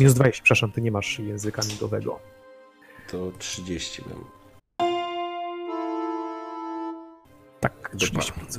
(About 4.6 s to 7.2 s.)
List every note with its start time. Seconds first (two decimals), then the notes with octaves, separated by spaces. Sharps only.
4.80 F4
5.68 E4 A4